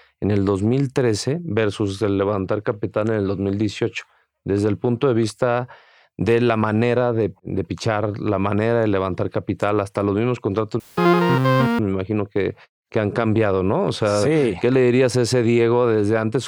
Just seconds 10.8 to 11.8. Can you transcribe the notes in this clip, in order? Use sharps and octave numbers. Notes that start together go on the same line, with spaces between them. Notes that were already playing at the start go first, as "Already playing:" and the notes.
F3 G#4
F4
G#4
A#4
C3
C5
A#3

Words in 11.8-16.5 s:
me imagino que que han cambiado, ¿no? O sea, ¿qué le dirías a ese Diego desde antes?